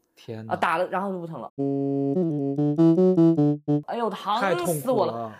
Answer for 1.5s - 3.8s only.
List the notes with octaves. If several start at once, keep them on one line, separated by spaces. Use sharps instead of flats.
C#3
F#3
E3
D3
C#3
D3
E3
F#3
E3
D3
D3